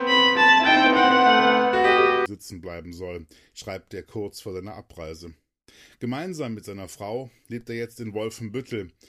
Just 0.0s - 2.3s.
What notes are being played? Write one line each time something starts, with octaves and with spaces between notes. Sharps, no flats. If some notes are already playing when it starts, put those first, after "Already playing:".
Already playing: B3 C4
B5
A5
E4
D#4 G5
C4
B3
C4 F#5
B3
A3
B3
F#4
G4 D#5
G4